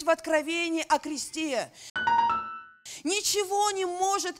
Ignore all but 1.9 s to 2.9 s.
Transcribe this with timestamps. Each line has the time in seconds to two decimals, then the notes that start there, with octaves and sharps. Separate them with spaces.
1.96 F#6
2.07 A#5
2.18 A#5
2.30 E6